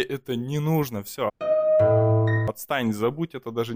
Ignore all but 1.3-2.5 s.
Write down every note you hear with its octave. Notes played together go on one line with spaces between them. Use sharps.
D#5
A2
A#6